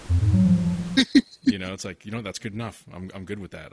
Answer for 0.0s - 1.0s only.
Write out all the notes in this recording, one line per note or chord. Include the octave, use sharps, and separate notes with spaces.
F2
G#2
F#3
F3